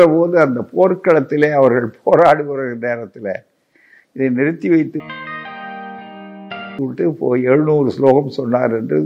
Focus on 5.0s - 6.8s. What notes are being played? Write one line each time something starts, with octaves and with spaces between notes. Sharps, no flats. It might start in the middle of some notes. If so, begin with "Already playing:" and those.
Already playing: D#3 A#3 D#4
C5
D#5
G3 A#3 D#4 G5
G3 D#4
G3 A#3 D#4 F5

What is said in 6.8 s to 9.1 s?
விட்டு இப்போ எழுநூறு ஸ்லோகம் சொன்னார் என்று